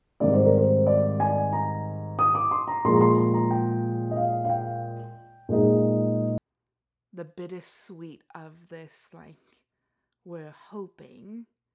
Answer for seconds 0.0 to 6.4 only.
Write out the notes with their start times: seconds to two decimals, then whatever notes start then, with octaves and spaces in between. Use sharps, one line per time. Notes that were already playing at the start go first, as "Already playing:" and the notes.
0.20 G#2 D#3 G3 C4 D5
0.33 C5
0.45 A#4
0.57 C5
0.87 D5
1.20 G#5
1.53 A#5
2.19 D#6
2.35 D6
2.51 C6
2.68 A#5
2.85 A#2 F3 G#3 C6
2.95 A#5
3.01 C6
3.18 C6
3.34 A#5
3.51 G5
4.11 D#5
4.16 F5
4.45 F5
4.49 G5
5.49 A#2 G#3 D#4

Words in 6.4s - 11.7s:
the bittersweet of this, like, we're hoping,